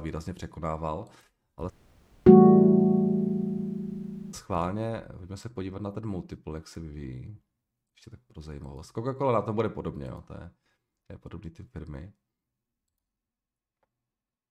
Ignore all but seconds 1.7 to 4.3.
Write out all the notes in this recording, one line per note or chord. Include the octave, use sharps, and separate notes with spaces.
E3 G3 A3 F#4